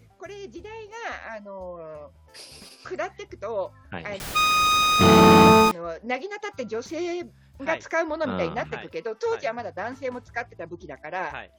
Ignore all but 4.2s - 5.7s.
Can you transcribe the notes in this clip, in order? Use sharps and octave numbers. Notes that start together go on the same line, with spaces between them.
D#6
F#2 E3 A3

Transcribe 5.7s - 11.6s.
あの、なぎなたって女性が使うものみたいになっていくけど、当時はまだ男性も使ってた武器だから、はい。